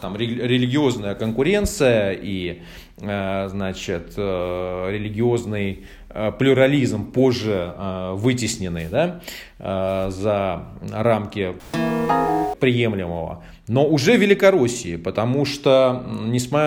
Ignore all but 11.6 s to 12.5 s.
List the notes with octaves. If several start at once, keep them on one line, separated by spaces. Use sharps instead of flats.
E3 A#3
A#4
C4 G#4 F5 A#5
D#4 F#5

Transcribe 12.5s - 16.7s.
приемлемого, но уже Великороссии, потому что, несмотря